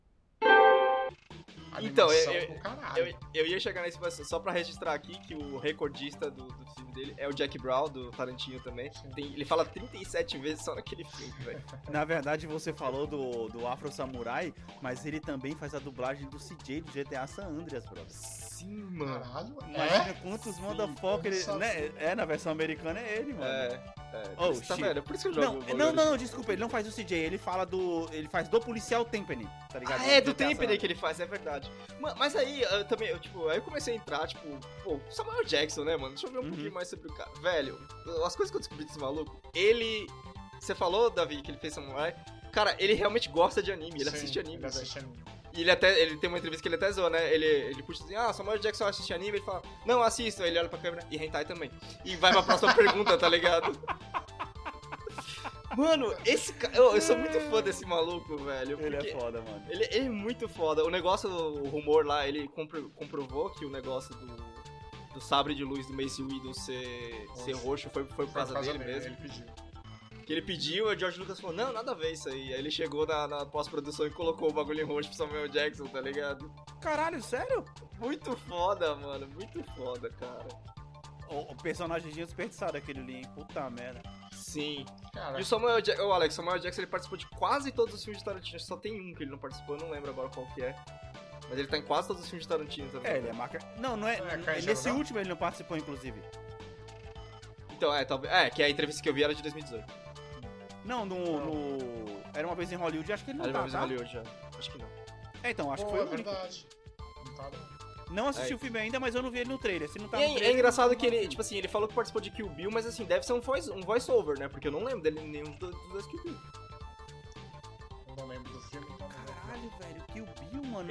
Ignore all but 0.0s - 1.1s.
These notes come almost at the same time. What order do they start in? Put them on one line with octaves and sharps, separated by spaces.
A4 C5 G4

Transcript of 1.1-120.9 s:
Então, eu-. Eu, eu ia chegar nesse só pra registrar aqui que o recordista do, do filme dele é o Jack Brown, do Tarantino também. Tem- ele fala 37 vezes só naquele filme, velho. Na verdade, você falou do, do Afro Samurai, mas ele também faz a dublagem do CJ do GTA San Andreas, brother. Sim, mano. Caralho, Imagina é? quantos Sim, motherfucker ele, eu não né? É, na versão americana é ele, mano. É, é. Oh, isso, tá vendo? Por isso que eu jogo Não, o não, não, não, original. desculpa, ele não faz o CJ, ele fala do. Ele faz do policial Tempany, tá ligado? Ah, é, do Andreas. que ele faz, é verdade. Ma- Mas aí, eu também, eu, tipo, aí eu comecei a entrar, tipo, pô, Samuel Jackson, né, mano? Deixa eu ver um Uhum. pouquinho mais sobre o cara. Velho, as coisas que eu descobri desse maluco, ele. Você falou, Davi, que ele fez Samurai. Cara, ele realmente gosta de anime, ele Sim, assiste anime, Ele velho. assiste anime. E ele até, ele tem uma entrevista que ele até zoa, né? Ele, ele puxa assim, ah, Samuel Jackson assiste anime, ele fala, não, assisto. Aí ele olha pra câmera, e hentai também. E vai pra próxima pergunta, tá ligado? Mano, esse cara, eu, eu sou muito fã desse maluco, velho. Ele é foda, mano. ele, ele é muito foda. O negócio, o rumor lá, ele compro- comprovou que o negócio do, do sabre de luz do Mace Windu ser, ser roxo foi, foi por causa, dele mesmo. Ele pediu. Que ele pediu, e o George Lucas falou, não, nada a ver isso aí. Aí ele chegou na, na pós-produção e colocou o bagulho em roxo pro Samuel Jackson, tá ligado? Caralho, sério? Muito foda, mano. Muito foda, cara. O, o personagemzinho desperdiçado aquele ali, hein? Puta merda. Sim. Cara, E o Samuel Jackson, o Alex, Samuel Jackson, ele participou de quase todos os filmes de Tarantino. Só tem um que ele não participou, eu não lembro agora qual que é. Mas ele tá em quase todos os filmes de Tarantino também. É, ele é marca. Não, não é. Não é de nesse Aluguel? último ele não participou, inclusive. Então, é, talvez. É, que a entrevista que eu vi era de 2018. Não, no. no- Era uma vez em Hollywood, acho que ele não Era tá, uma vez em tá? Hollywood já. Acho que não. É, então, acho Pô, que foi é o único. verdade. Não tá, não. Não assisti É. o filme ainda, mas eu não vi ele no trailer. Se não tá E no é, trailer, é engraçado não que ele, tipo assim, ele falou que participou de Kill Bill, mas assim, deve ser um voice, um voice over, né? Porque eu não lembro dele em nenhum dos dois, Kill Bill. Eu não lembro do filme, então. Caralho, velho, Kill Bill, mano.